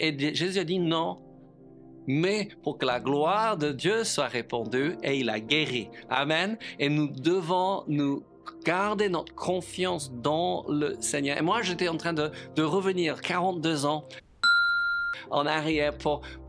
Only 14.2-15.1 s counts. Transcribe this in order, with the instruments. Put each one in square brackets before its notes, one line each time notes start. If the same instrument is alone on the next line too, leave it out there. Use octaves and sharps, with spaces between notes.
[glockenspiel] F6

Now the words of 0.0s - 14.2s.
Et Jésus a dit non. Mais pour que la gloire de Dieu soit répandue, et il a guéri. Amen. Et nous devons nous garder notre confiance dans le Seigneur. Et moi, j'étais en train de, de revenir 42 ans